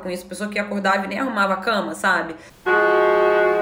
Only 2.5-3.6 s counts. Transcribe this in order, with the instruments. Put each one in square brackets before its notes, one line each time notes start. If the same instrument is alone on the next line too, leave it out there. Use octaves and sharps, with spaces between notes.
[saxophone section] F3 G#3 F#4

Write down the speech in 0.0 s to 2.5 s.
com isso, pessoa que acordava e nem arrumava a cama, sabe?